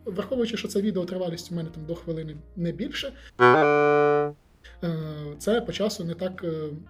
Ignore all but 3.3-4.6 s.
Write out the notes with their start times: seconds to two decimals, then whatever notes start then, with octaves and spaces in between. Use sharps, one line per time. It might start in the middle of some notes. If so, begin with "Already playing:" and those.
3.41 B2
3.54 D#3
3.63 D3